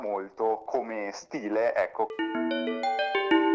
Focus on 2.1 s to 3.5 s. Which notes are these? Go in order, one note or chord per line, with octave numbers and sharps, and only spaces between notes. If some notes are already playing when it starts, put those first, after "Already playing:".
Already playing: A4
E4
B3
C#5
A4
G5
D5
G4
E4